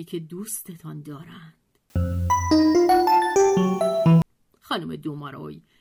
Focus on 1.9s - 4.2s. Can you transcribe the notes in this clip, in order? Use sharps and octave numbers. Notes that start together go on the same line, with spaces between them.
F2
B5
D#4
F4
F#5
A5
A6
G4
F#3
E5
E3